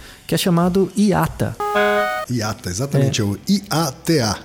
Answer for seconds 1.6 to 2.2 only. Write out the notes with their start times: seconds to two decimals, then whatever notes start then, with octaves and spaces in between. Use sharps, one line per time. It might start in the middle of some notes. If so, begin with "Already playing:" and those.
Already playing: G#4
1.75 G#3 F#5
1.96 D#5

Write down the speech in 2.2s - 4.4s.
IATA, exatamente, é, o IATA.